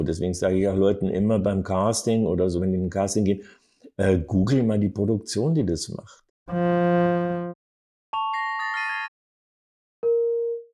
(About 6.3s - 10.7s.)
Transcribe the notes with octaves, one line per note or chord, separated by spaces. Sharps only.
F3
A5 C#6 F7
A#6 C7
D#6 A6 A#6
F6 A6 C7 D#7
G#6
A#4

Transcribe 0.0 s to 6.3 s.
Deswegen sage ich auch Leuten immer beim Casting oder so, wenn die in den Casting gehen, äh, google mal die Produktion, die das macht.